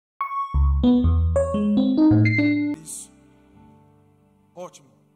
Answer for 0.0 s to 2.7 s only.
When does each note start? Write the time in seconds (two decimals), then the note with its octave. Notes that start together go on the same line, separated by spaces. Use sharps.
0.21 C#6
0.54 C#2
0.84 B3
1.04 E2
1.36 C#5
1.54 G#3
1.77 C4
1.98 D#4
2.11 A2
2.25 C7
2.38 D4